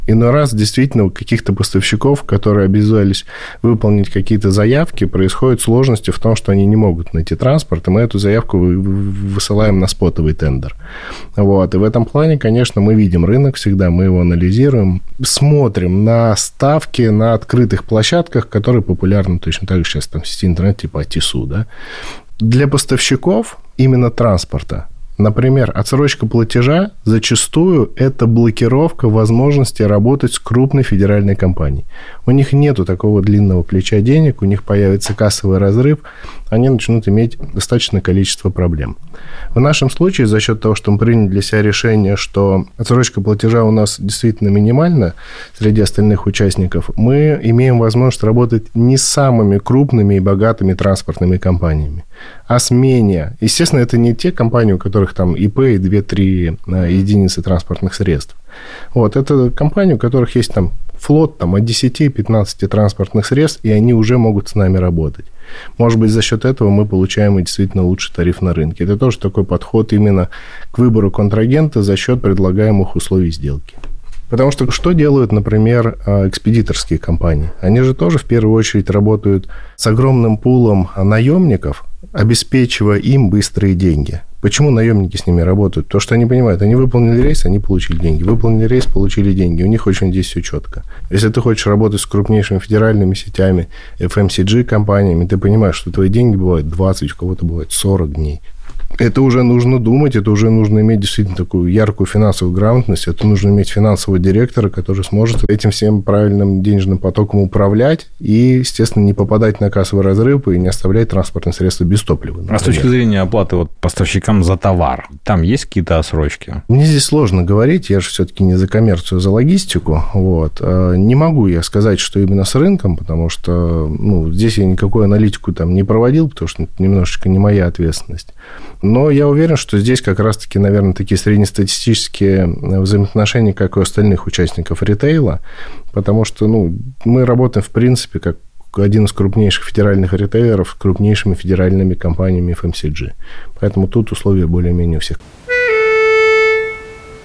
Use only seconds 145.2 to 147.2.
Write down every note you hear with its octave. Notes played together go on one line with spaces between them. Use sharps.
B4
A4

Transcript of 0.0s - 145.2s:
иной раз действительно у каких-то поставщиков, которые обязались выполнить какие-то заявки, происходят сложности в том, что они не могут найти транспорт, и мы эту заявку высылаем на спотовый тендер. Вот, и в этом плане, конечно, мы видим рынок всегда, мы его анализируем, смотрим на ставки на открытых площадках, которые популярны точно так же сейчас там в сети интернет типа Атису, да. Для поставщиков именно транспорта Например, отсрочка платежа зачастую это блокировка возможности работать с крупной федеральной компанией. У них нету такого длинного плеча денег, у них появится кассовый разрыв, они начнут иметь достаточное количество проблем. В нашем случае, за счет того, что мы приняли для себя решение, что отсрочка платежа у нас действительно минимальна среди остальных участников, мы имеем возможность работать не с самыми крупными и богатыми транспортными компаниями, а с менее. Естественно, это не те компании, у которых там ИП и 2-3 э, единицы транспортных средств. Вот, это компании, у которых есть там флот там, от 10-15 транспортных средств, и они уже могут с нами работать. Может быть, за счет этого мы получаем и действительно лучший тариф на рынке. Это тоже такой подход именно к выбору контрагента за счет предлагаемых условий сделки. Потому что что делают, например, а, экспедиторские компании? Они же тоже в первую очередь работают с огромным пулом наемников, обеспечивая им быстрые деньги. Почему наемники с ними работают? То, что они понимают, они выполнили рейс, они получили деньги. Выполнили рейс, получили деньги. У них очень здесь все четко. Если ты хочешь работать с крупнейшими федеральными сетями, FMCG-компаниями, ты понимаешь, что твои деньги бывают 20, у кого-то бывает 40 дней это уже нужно думать, это уже нужно иметь действительно такую яркую финансовую грамотность, это нужно иметь финансового директора, который сможет этим всем правильным денежным потоком управлять и, естественно, не попадать на кассовый разрыв и не оставлять транспортные средства без топлива. Например. А с точки зрения оплаты вот поставщикам за товар, там есть какие-то отсрочки? Мне здесь сложно говорить, я же все-таки не за коммерцию, а за логистику. Вот. А не могу я сказать, что именно с рынком, потому что ну, здесь я никакую аналитику там не проводил, потому что это немножечко не моя ответственность. Но я уверен, что здесь как раз-таки, наверное, такие среднестатистические э, взаимоотношения, как и у остальных участников ритейла, потому что ну, мы работаем, в принципе, как один из крупнейших федеральных ритейлеров с крупнейшими федеральными компаниями FMCG. Поэтому тут условия более-менее у всех